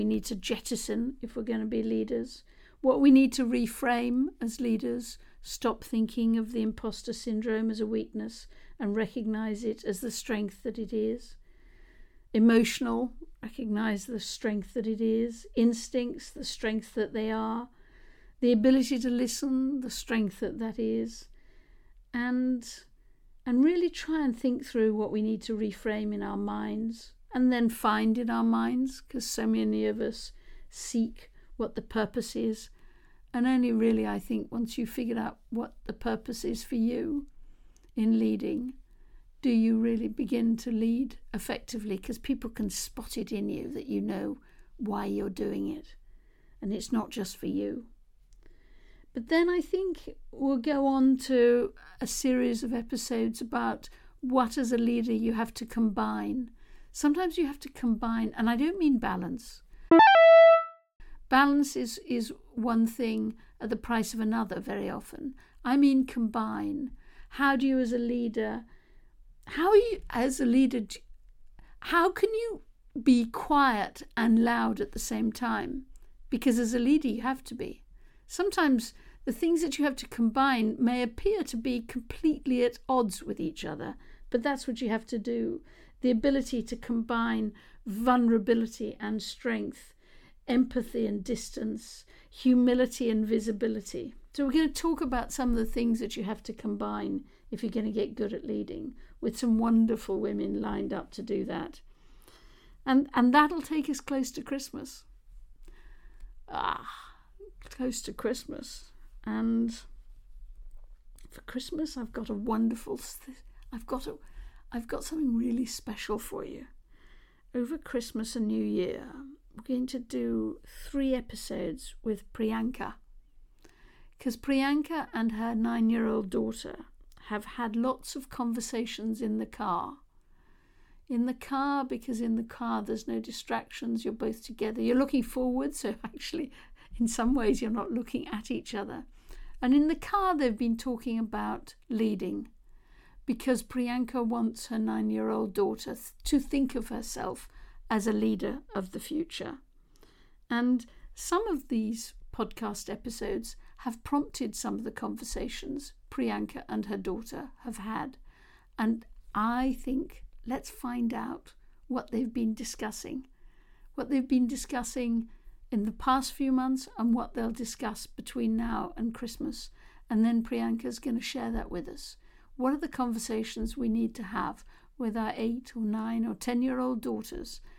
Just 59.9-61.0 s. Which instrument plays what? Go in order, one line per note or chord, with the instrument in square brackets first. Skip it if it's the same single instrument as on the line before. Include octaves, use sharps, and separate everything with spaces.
[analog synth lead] E4
A5
G5
E5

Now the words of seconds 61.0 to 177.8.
Balance is, is one thing at the price of another very often. I mean combine How do you, as a leader, how you, as a leader, how can you be quiet and loud at the same time? Because as a leader, you have to be. Sometimes the things that you have to combine may appear to be completely at odds with each other, but that's what you have to do. The ability to combine vulnerability and strength, empathy and distance, humility and visibility. So, we're going to talk about some of the things that you have to combine if you're going to get good at leading, with some wonderful women lined up to do that. And, and that'll take us close to Christmas. Ah, close to Christmas. And for Christmas, I've got a wonderful, I've got a, I've got something really special for you. Over Christmas and New Year, we're going to do three episodes with Priyanka. Because Priyanka and her nine year old daughter have had lots of conversations in the car. In the car, because in the car there's no distractions, you're both together. You're looking forward, so actually, in some ways, you're not looking at each other. And in the car, they've been talking about leading because Priyanka wants her nine year old daughter to think of herself as a leader of the future. And some of these podcast episodes have prompted some of the conversations Priyanka and her daughter have had. And I think let's find out what they've been discussing. What they've been discussing in the past few months and what they'll discuss between now and Christmas. And then Priyanka's going to share that with us. What are the conversations we need to have with our eight or nine or ten year old daughters